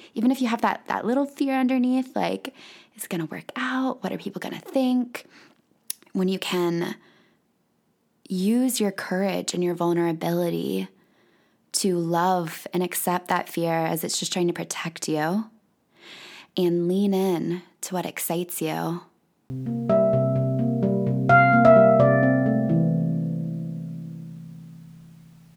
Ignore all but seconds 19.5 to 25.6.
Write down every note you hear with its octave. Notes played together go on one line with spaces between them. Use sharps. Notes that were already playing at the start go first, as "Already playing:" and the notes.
Already playing: C3
A#3
G3 E5
C3
C3
A#3
G3
C3
C3 F5
A#3
E5
G3
C3 D5
C4
A3
E3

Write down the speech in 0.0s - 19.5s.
Even if you have that, that little fear underneath, like, it's gonna work out? What are people gonna think? When you can use your courage and your vulnerability to love and accept that fear as it's just trying to protect you and lean in to what excites you